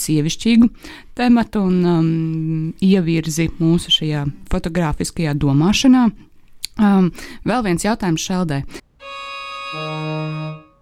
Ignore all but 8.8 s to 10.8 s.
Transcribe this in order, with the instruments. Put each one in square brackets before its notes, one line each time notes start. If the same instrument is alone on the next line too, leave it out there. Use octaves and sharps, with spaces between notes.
[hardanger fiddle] C#5 D#6
[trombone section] D#3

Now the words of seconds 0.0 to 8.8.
sievišķīgu tematu un um, ievirzi mūsu šajā fotogrāfiskajā domāšanā, Um, vēl viens jautājums Šeldē.